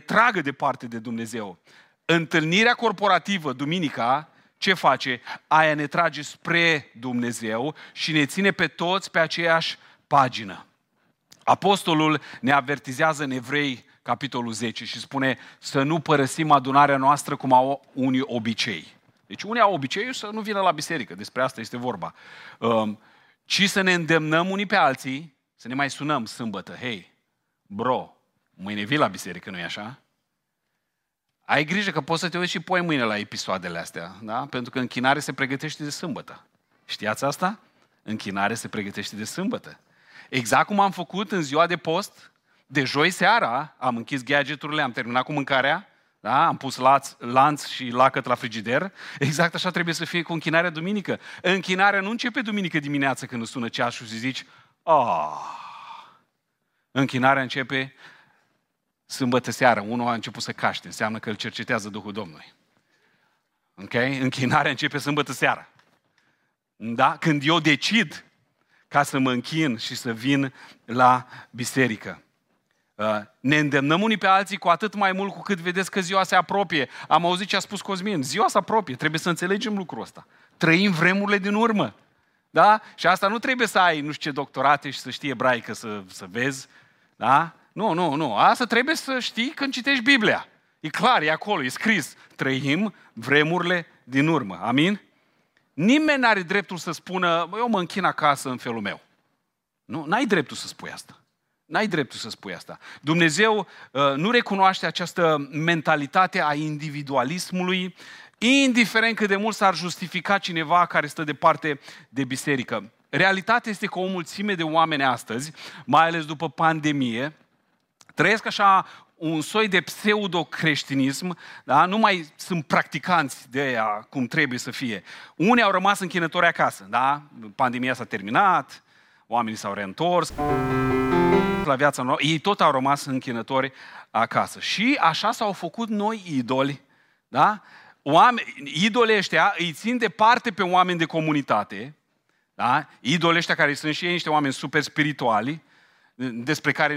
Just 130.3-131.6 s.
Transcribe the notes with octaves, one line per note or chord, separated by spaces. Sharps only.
D3
C3
C3
C3
F3
G3